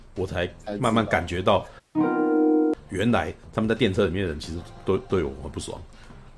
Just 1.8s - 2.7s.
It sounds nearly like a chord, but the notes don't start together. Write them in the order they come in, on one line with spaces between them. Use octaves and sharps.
D#4 B3 C4 A#4 F4